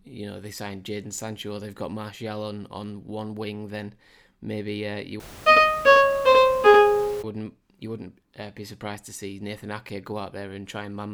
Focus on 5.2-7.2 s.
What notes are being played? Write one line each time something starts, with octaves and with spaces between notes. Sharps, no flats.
D#5
C#5
C5
G#4